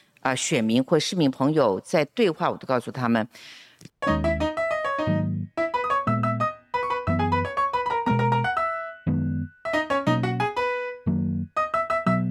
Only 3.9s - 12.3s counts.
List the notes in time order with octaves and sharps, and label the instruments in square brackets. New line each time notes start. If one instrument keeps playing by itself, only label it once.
[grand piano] C#5
[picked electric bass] D#2 D#3 G#3 C#4 [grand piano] D#4 D#5
[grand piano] E4 E5
D#4 D#5
E5
D#5
C#5
D#4 D#5
[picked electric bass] G#2 D#3 F#3 A#3
[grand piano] E4 E5
B4 B5
D#6
C#5 C#6
[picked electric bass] A#2 G#3 B3 [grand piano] E5 E6
[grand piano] E5 E6
D#5 D#6
B4 B5
C#6
B4 B5
[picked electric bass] F#2 E3 B3 [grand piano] E5 E6
[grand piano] G#4 G#5
B4 B5
C#5 C#6
C#5 C#6
B4 B5
B5
A#4 A#5
[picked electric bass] B2 G#3 B3 [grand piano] A#4 A#5
[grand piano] A#4 A#5
A#4 A#5
F#5 F#6
E5 E6
[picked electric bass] F#2 D#3 G#3 B3
[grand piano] E5
D#4 D#5
C#4 C#5
[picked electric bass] B2 F#3 A#3 C#4 [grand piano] D#4 D#5
[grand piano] F#4 F#5
G#4 G#5
B4 B5
[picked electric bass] F#2 D#3 F#3 A#3
[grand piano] D#5 D#6
E5 E6
E5 E6
[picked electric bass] B2 F#3 B3 [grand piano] E5 E6